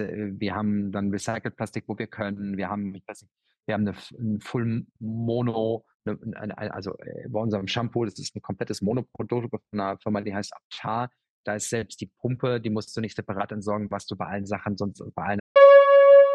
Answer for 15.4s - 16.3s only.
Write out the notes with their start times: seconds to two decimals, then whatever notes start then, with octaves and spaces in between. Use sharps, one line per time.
15.56 C#5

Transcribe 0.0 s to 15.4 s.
äh, wir haben dann Recycled Plastik, wo wir können. Wir haben, ich weiß nicht, wir haben eine, ein Full Mono also äh, bei unserem Shampoo, das ist ein komplettes Monoprodukt von einer Firma, die heißt Aptar. Da ist selbst die Pumpe, die musst du nicht separat entsorgen, was du bei allen Sachen sonst bei allen